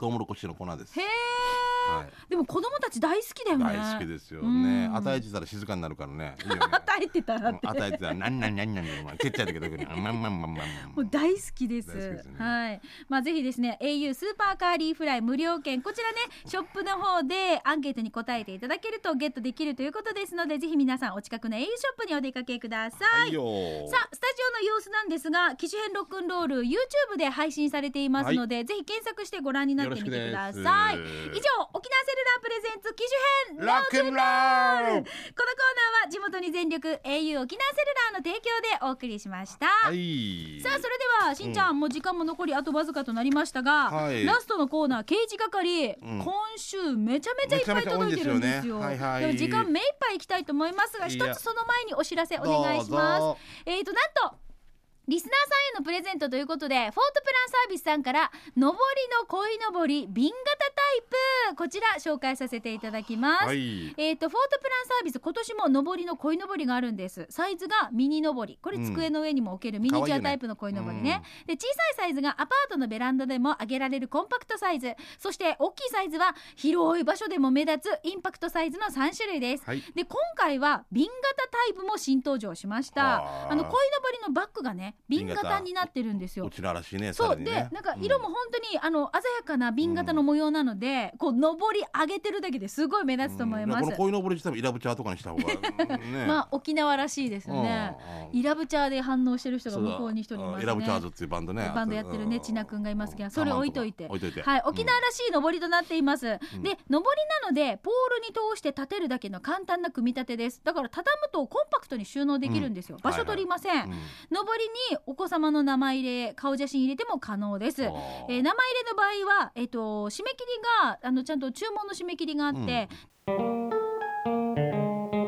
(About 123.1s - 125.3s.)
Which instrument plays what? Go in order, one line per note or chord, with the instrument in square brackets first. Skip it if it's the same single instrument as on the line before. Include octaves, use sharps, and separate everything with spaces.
[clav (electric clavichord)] G3
A#3
A4
G#5
A#3
D3
G#3
G#3